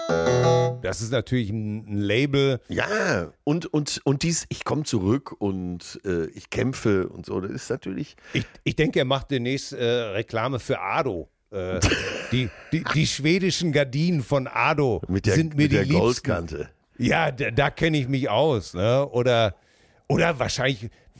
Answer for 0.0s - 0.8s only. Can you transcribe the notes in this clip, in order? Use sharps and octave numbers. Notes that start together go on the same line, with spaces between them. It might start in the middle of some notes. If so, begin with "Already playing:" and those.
Already playing: E4
E2
B2
E3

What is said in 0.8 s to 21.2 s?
Das ist natürlich ein, ein Label. Ja, und, und, und dies, ich komme zurück und äh, ich kämpfe und so, das ist natürlich, Ich, ich denke, er macht demnächst äh, Reklame für Ado. Äh, die, die, die schwedischen Gardinen von Ado mit der, sind mir mit der die liebsten. Goldkante. Ja, da, da kenne ich mich aus. Ne? Oder, oder wahrscheinlich,